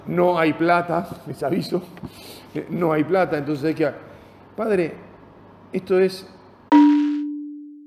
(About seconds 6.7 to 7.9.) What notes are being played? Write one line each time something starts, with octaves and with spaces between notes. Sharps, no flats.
D4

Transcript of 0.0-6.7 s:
No hay plata, les aviso, no hay plata, entonces hay que... Padre, esto es